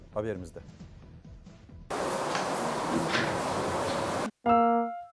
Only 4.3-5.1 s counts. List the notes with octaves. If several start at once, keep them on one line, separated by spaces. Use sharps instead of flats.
A#3 F5 E6